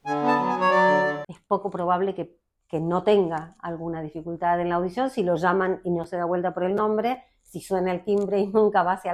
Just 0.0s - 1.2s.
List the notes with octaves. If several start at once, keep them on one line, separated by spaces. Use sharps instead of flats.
D3 G#5
B3
A5
F#3
G#5
F#3
C#5
F#3 D5
D3
D3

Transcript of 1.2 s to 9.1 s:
poco probable que, que no tenga alguna dificultad en la audición si lo llaman y no se da vuelta por el nombre, si suena el timbre y nunca va hacia